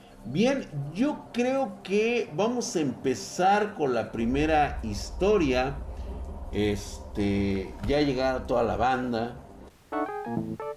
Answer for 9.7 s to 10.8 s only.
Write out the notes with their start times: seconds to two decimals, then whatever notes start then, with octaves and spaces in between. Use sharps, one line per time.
9.92 D4 D#4 A4 E5 F#5 C#6
10.06 G#4 G5
10.25 A#2 A#3 G#5
10.37 E2 A2
10.60 A4 D5